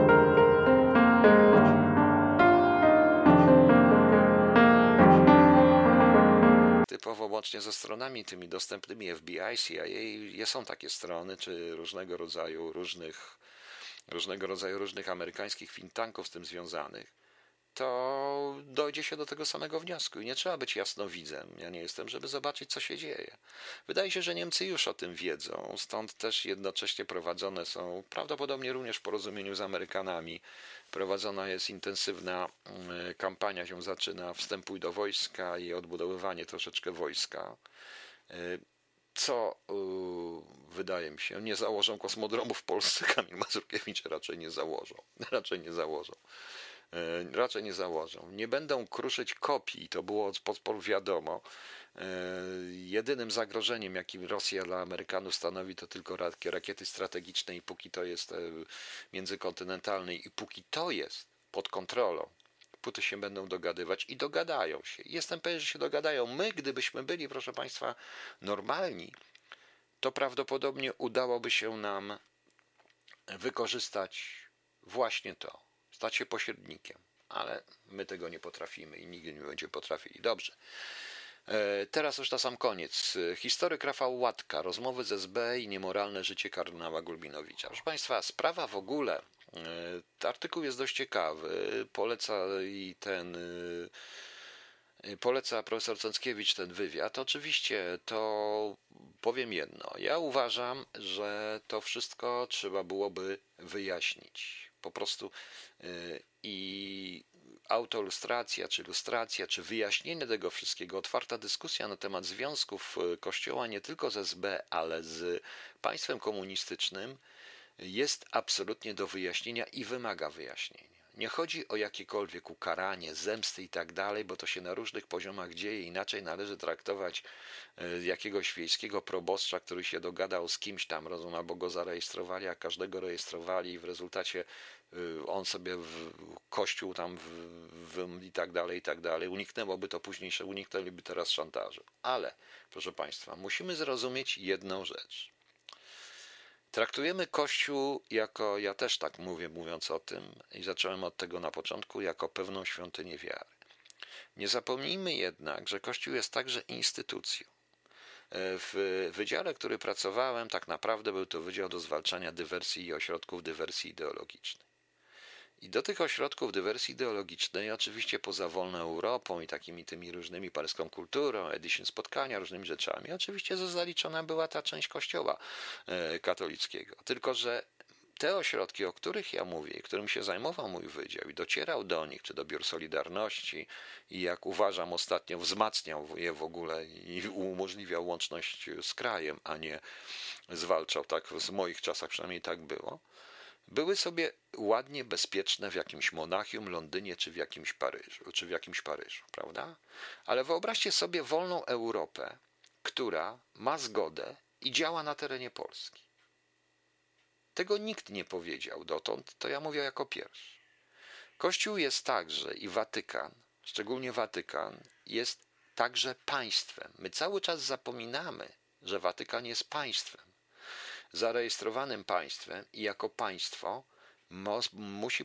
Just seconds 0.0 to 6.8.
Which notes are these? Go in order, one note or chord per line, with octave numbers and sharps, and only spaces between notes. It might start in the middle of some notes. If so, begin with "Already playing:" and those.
Already playing: F1 D#2 D3 F3 G#3 C5
A#4
A#4
C4
A#3
G#3
G1 G2 D#3 A#3
D4
F4
D#4
F2 C3 D#3 D4
C4
A#3
G#3
G#3
A#3
F2 D#3 G3 C4
D4
C4
A#3
C4
A#3
G#3
A#3